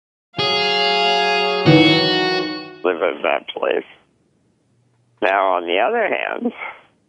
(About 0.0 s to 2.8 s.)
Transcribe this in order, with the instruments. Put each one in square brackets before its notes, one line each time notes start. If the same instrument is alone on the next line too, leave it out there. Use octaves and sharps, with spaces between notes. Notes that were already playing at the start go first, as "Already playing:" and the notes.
[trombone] F#3 [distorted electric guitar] G#4 [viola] F5 G#5
[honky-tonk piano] D#3 E3 [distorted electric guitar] F#4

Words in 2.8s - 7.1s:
live in that place. Now, on the other hand,